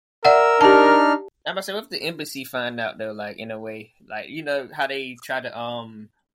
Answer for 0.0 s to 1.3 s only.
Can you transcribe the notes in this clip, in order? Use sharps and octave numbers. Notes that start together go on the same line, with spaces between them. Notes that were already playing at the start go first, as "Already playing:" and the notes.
A#4 D5 E5 F#5 E6
D4 D#4 G4 A5 F6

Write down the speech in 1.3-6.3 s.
I'm about to say, what if the embassy find out though, like in a way, like you know how they try to um